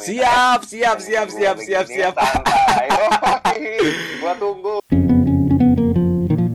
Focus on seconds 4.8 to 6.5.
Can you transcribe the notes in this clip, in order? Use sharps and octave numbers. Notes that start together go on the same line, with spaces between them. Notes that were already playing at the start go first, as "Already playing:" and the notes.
F#1 F2 C#3 C#4
B3
C#4
C#4
B3
A#3
F3
A#2 D#3
F3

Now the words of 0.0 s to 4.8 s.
ya. siap siap siap siap siap siap gua tunggu,